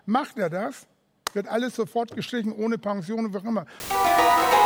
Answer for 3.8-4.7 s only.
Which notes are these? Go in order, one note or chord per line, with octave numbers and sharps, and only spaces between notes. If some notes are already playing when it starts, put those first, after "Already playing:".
G4 B4
E4 F4
E4 B4 A#5 D#6
F#4 C5 E5
G#4 B4 C5 A#5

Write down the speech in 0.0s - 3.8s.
Macht er das, wird alles sofort gestrichen, ohne Pension und was immer.